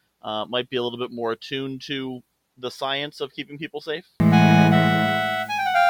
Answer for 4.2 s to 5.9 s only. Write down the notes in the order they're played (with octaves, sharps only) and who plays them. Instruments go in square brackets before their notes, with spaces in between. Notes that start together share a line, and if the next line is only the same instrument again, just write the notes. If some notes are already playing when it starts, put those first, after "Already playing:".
Already playing: [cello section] A2 E3 G#3
[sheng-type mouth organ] F#5 G#5
E5 F#5
G#5
G5
F#5
F5 G5